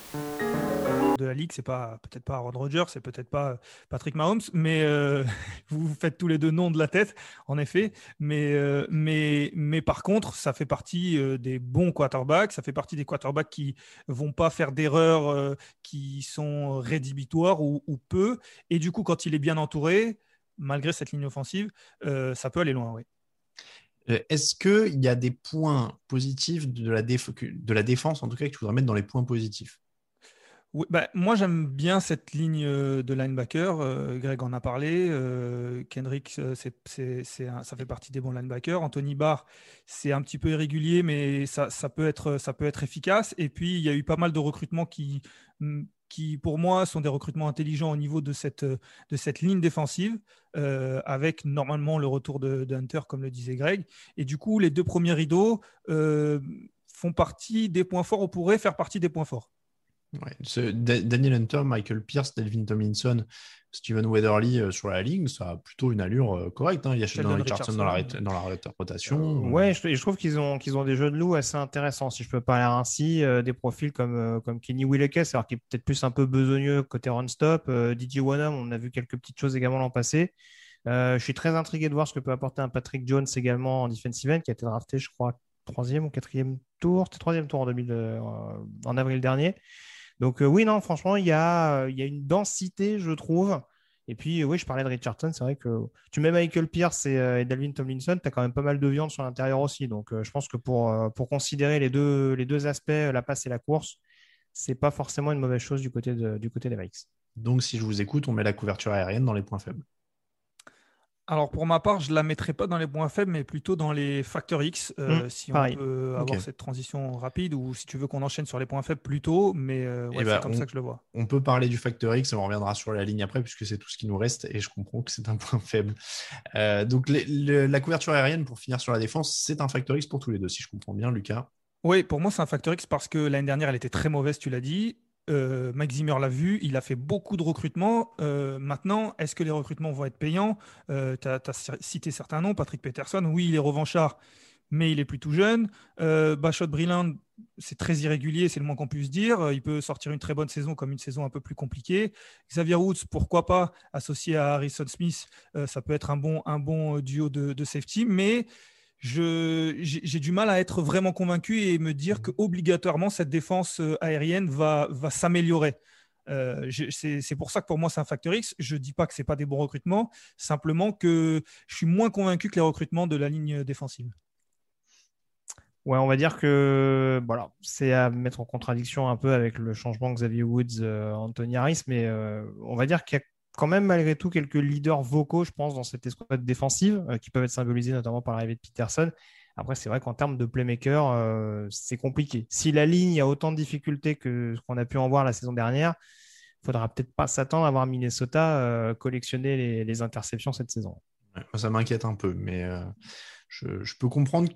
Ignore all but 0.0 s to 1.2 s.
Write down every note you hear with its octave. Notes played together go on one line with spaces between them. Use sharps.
D3
A#3 G#4 A#6
E2 D3 G#3 D5
C#5
C3 A#4 C5 C#5 E6
D4 G4 B5